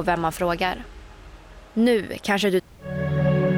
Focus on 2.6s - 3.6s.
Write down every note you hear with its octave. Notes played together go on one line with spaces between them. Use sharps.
E2 D3 F#3 C#5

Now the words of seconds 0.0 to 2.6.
vem man frågar. Nu kanske du